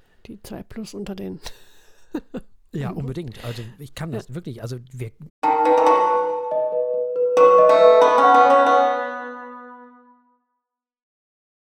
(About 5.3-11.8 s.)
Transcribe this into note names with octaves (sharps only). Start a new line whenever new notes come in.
D#3 A5
D#3 B4
E3
F#3 A5
B4
A5
D#5
B4
B4
B4
F#3 B4
D#5
A3
B4
B3 B5
C#4
F#5
B3
C#4 C#5
B3 F#5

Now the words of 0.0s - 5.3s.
Die zwei plus unter den. Ja, unbedingt. Also ich kann das wirklich, also wir,